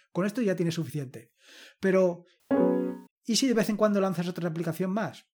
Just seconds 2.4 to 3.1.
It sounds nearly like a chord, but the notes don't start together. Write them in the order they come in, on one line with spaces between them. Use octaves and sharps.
C#4 G#4 B3 F#3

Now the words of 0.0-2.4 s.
Con esto ya tienes suficiente. Pero,